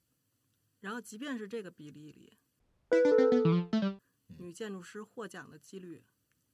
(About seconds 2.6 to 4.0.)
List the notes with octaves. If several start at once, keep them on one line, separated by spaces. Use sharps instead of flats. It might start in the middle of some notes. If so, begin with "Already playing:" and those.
E4 B4
D4
A4
C4
B3
E3
F3
A3
G3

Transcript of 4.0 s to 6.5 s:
女建筑师获奖的几率